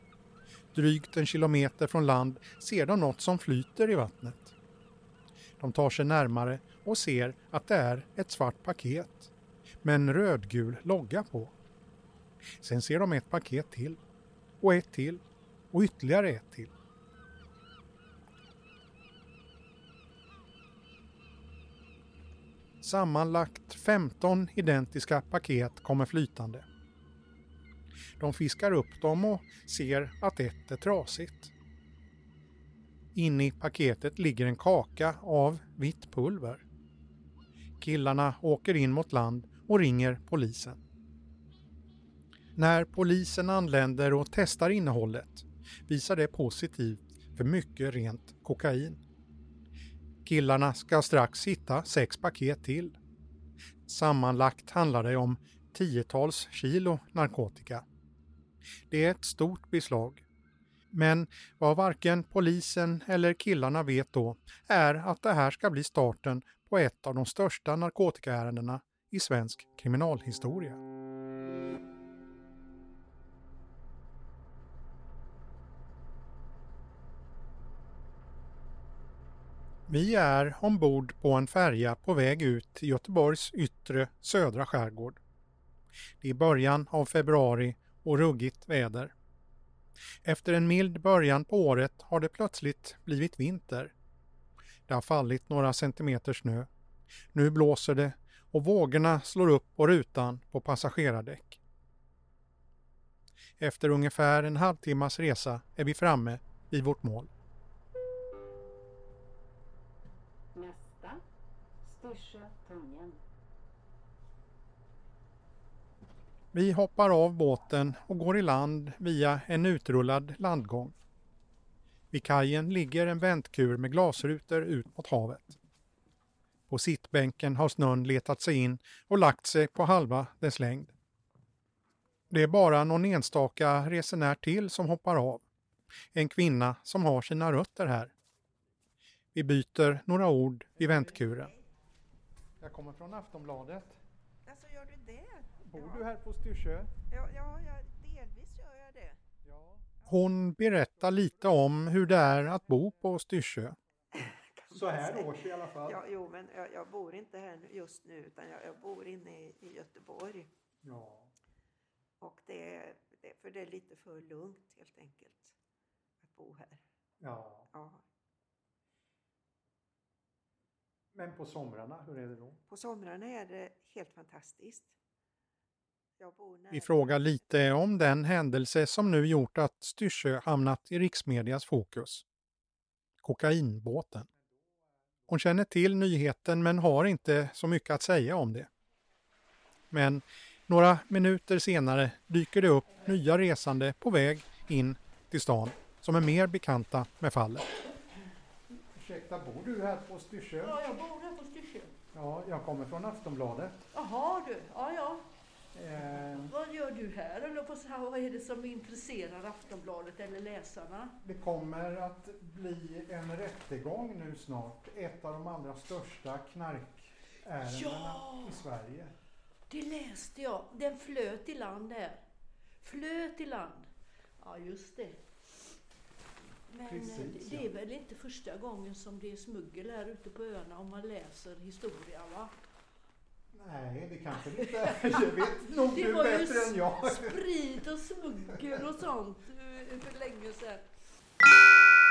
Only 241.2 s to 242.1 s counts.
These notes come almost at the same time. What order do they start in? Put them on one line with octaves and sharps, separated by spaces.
B6 F6 D#7 D7 F#6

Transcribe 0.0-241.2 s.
Drygt en kilometer från land ser de något som flyter i vattnet. De tar sig närmare och ser att det är ett svart paket med en rödgul logga på. Sen ser de ett paket till och ett till och ytterligare ett till. Sammanlagt 15 identiska paket kommer flytande. De fiskar upp dem och ser att ett är trasigt. Inne i paketet ligger en kaka av vitt pulver. Killarna åker in mot land och ringer polisen. När polisen anländer och testar innehållet visar det positivt för mycket rent kokain. Killarna ska strax hitta sex paket till. Sammanlagt handlar det om tiotals kilo narkotika. Det är ett stort beslag. Men vad varken polisen eller killarna vet då är att det här ska bli starten på ett av de största narkotikaärendena i svensk kriminalhistoria. Vi är ombord på en färja på väg ut till Göteborgs yttre södra skärgård. Det är början av februari och ruggigt väder. Efter en mild början på året har det plötsligt blivit vinter. Det har fallit några centimeter snö. Nu blåser det och vågorna slår upp på rutan på passagerardäck. Efter ungefär en halvtimmas resa är vi framme vid vårt mål. Styrsö, Tungen. Vi hoppar av båten och går i land via en utrullad landgång. Vid kajen ligger en väntkur med glasrutor ut mot havet. På sittbänken har snön letat sig in och lagt sig på halva dess längd. Det är bara någon enstaka resenär till som hoppar av. En kvinna som har sina rötter här. Vi byter några ord vid väntkuren. Jag kommer från Aftonbladet. Alltså gör du det? Bor ja. du här på Styrsö? Ja, ja, ja, delvis gör jag det. Hon berättar lite om hur det är att bo på Styrsö. Så här års i alla fall. Ja, jo, men jag, jag bor inte här just nu utan jag, jag bor inne i, i Göteborg. Ja. Och det, är- det, för det är lite för lugnt helt enkelt att bo här. ja. Ja. Men på somrarna, hur är det då? På somrarna är det helt fantastiskt. Jag bor nära. Vi frågar lite om den händelse som nu gjort att Styrsö hamnat i riksmedias fokus. Kokainbåten. Hon känner till nyheten men har inte så mycket att säga om det. Men några minuter senare dyker det upp nya resande på väg in till stan som är mer bekanta med fallet. Ursäkta, bor du här på Styrsö? Ja, jag bor här på Styrsö. Ja, jag kommer från Aftonbladet. Jaha du, ja ja. Eh, Vad gör du här? Eller på så här, vad är det som intresserar Aftonbladet eller läsarna? Det kommer att bli en rättegång nu snart. Ett av de allra största knarkärendena Ja! i Sverige. Det läste jag. Den flöt i land här. Flöt i land. Ja, just det. Men Precis, eh, det ja. är väl inte första gången som det är smuggel här ute på öarna om man läser historia va? Nej, det kanske det inte är. Det vet nog Det du var ju bättre än jag. sprit och smuggel och sånt eh, för länge sedan.